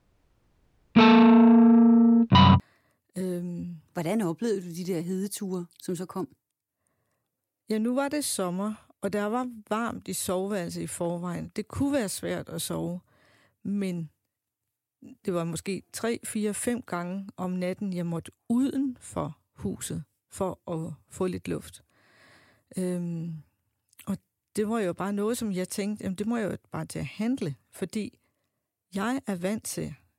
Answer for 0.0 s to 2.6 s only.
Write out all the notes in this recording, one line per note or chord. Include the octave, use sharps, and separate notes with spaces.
A#3 A4 A5
C2 F#2 B5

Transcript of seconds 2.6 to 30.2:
Øhm, Hvordan oplevede du de der hedeture, som så kom? Ja, nu var det sommer, og der var varmt i soveværelset i forvejen. Det kunne være svært at sove, men det var måske 3, 4, 5 gange om natten, jeg måtte uden for huset for at få lidt luft. Øhm, og det var jo bare noget, som jeg tænkte, jamen det må jeg jo bare til at handle, fordi jeg er vant til,